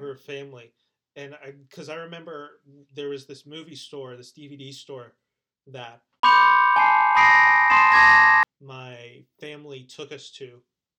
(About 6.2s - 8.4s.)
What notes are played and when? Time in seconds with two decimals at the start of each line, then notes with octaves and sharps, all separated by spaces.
6.23 B5 C6 D6 G6 C#7 F7
6.76 G#5 A5 C7
7.15 A5 B5 D#6 A#6 C7 D7
7.47 G#5
7.70 A5 C6 D#6 A6 C7 E7
7.92 A5 D6 G#6 A#6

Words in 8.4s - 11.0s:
my family took us to